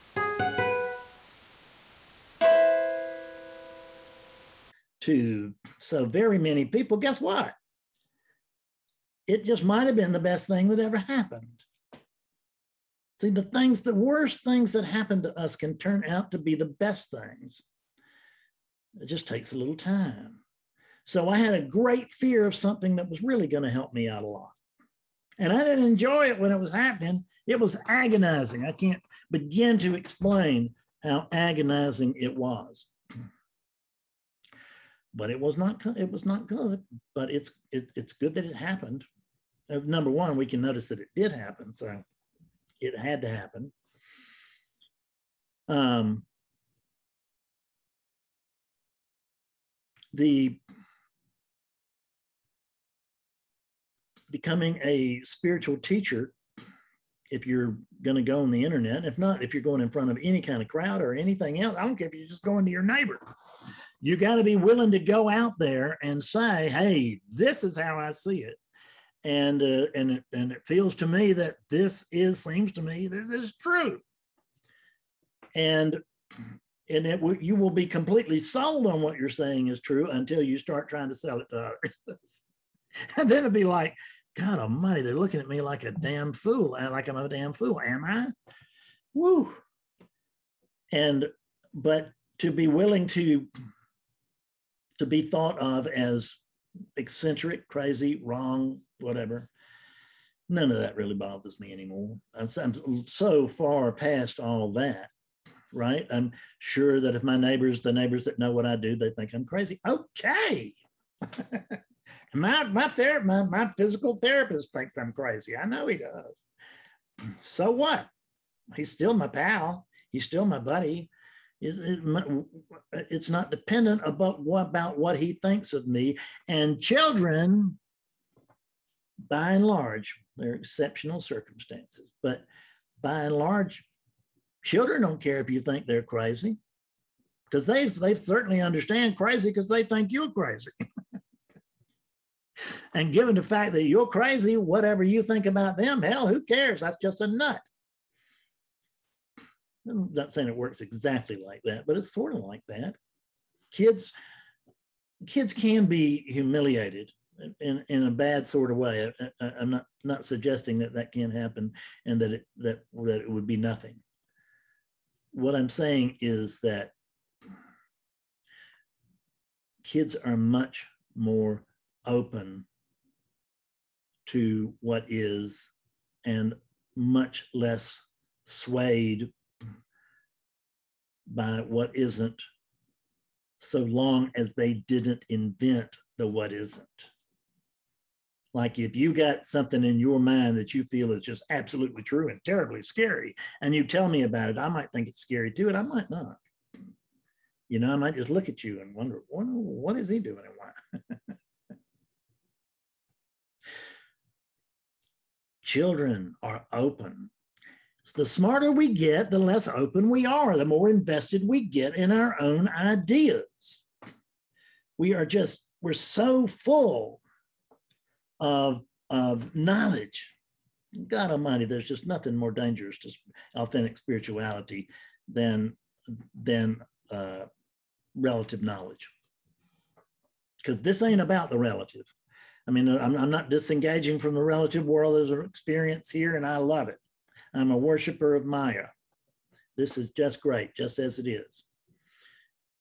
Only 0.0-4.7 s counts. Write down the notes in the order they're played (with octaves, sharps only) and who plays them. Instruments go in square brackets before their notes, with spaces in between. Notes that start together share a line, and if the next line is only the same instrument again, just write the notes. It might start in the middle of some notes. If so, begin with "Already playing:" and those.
[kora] G#4
F#5
B4
[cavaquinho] E4 B4 C5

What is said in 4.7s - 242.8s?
to so very many people. Guess what? It just might have been the best thing that ever happened. See, the things, the worst things that happen to us can turn out to be the best things. It just takes a little time. So I had a great fear of something that was really going to help me out a lot. And I didn't enjoy it when it was happening. It was agonizing. I can't begin to explain how agonizing it was. But it was not it was not good, but it's it, it's good that it happened. Uh, number one, we can notice that it did happen, so it had to happen. Um, the becoming a spiritual teacher if you're going to go on the internet. If not, if you're going in front of any kind of crowd or anything else, I don't care if you're just going to your neighbor. You got to be willing to go out there and say, "Hey, this is how I see it," and uh, and it, and it feels to me that this is seems to me this is true, and and it you will be completely sold on what you're saying is true until you start trying to sell it to others. and then it'd be like, God Almighty, they're looking at me like a damn fool, and like I'm a damn fool. Am I? Woo. And but to be willing to to be thought of as eccentric, crazy, wrong, whatever. None of that really bothers me anymore. I'm, I'm so far past all that, right? I'm sure that if my neighbors, the neighbors that know what I do, they think I'm crazy. Okay. My my ther- my, my physical therapist thinks I'm crazy. I know he does. So what? He's still my pal. He's still my buddy. It, it, it's not dependent about what, about what he thinks of me. And children, by and large, they're exceptional circumstances, but by and large, children don't care if you think they're crazy because they they certainly understand crazy because they think you're crazy. And given the fact that you're crazy, whatever you think about them, hell, who cares? That's just a nut. I'm not saying it works exactly like that, but it's sort of like that. Kids, kids can be humiliated in, in a bad sort of way. I, am not not suggesting that that can't happen and that it that that it would be nothing. What I'm saying is that kids are much more open to what is and much less swayed by what isn't so long as they didn't invent the what isn't. Like if you got something in your mind that you feel is just absolutely true and terribly scary, and you tell me about it, I might think it's scary too, and I might not. You know, I might just look at you and wonder, what, what is he doing and why? Children are open. The smarter we get, the less open we are, the more invested we get in our own ideas. We are just, we're so full of, of knowledge. God Almighty, there's just nothing more dangerous to authentic spirituality than, than uh, relative knowledge. Because this ain't about the relative. I mean, I'm, I'm not disengaging from the relative world. There's an experience here, and I love it. I'm a worshiper of Maya. This is just great, just as it is.